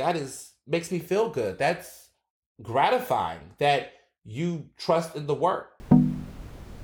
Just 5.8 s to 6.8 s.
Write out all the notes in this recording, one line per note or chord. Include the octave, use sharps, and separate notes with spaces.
D#3 G3 B3 D#4